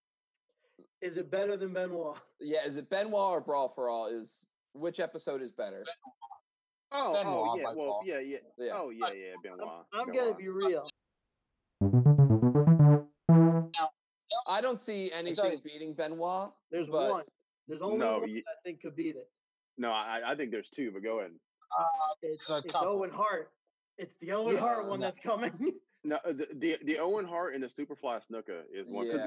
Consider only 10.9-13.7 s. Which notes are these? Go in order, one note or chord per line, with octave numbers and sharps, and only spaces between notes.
G2
B2
D3
C#3
A2
B2
D3
E3
D3
E3